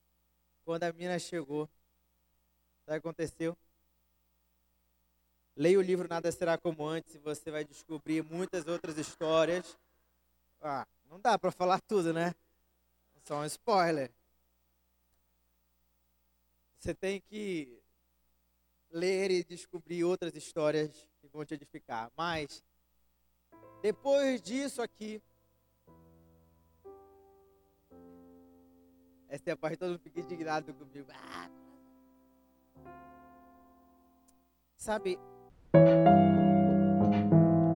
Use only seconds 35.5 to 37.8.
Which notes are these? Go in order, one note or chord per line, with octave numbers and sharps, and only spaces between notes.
E3 C#5
G2 F5
G2
G2
G#2
E3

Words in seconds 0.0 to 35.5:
quando a menina chegou, sabe o que aconteceu? Leia o livro Nada Será Como Antes e você vai descobrir muitas outras histórias. Ah, não dá para falar tudo, né? Só um spoiler. Você tem que ler e descobrir outras histórias que vão te edificar. Mas, depois disso aqui, Essa é a parte todo mundo fica indignado comigo. Ah, Sabe,